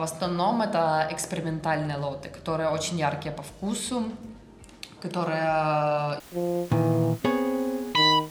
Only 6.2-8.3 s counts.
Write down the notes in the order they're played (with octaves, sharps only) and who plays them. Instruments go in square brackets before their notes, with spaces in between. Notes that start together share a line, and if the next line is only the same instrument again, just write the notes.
[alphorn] F3
[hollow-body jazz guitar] A#2 D#3 [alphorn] E3
[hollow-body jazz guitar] B3 G#4 C#5 [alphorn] C4
[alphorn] D#3 [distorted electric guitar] B5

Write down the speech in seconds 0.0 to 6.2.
основном это экспериментальные лоты, которые очень яркие по вкусу, которые э,